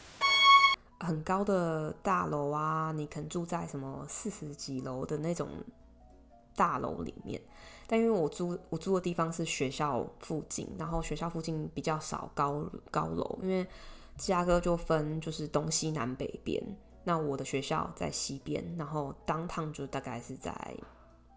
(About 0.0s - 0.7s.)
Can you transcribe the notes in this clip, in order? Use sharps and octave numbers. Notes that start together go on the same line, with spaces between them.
C#6